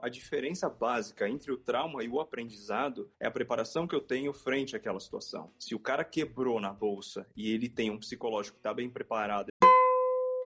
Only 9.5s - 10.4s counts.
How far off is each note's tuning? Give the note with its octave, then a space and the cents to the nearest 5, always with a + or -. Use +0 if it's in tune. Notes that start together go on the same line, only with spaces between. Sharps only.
C5 -45